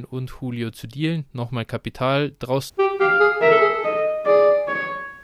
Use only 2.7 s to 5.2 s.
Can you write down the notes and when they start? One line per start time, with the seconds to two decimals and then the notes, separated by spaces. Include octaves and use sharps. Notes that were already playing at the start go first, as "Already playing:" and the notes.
2.79 G4
3.00 G4 F5
3.20 G#4
3.41 A#4 E5
3.51 A4
3.61 G#4
3.69 A4
3.84 D#5
4.25 G#4 D5
4.68 C#5